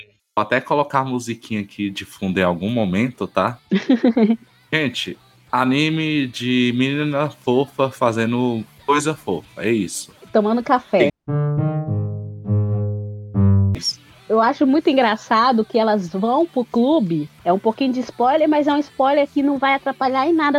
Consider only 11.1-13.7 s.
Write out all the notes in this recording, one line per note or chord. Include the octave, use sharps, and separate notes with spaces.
D3
D#3
G#2
G#2
G2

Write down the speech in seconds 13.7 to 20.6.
isso. Eu acho muito engraçado que elas vão pro clube. É um pouquinho de spoiler, mas é um spoiler que não vai atrapalhar em nada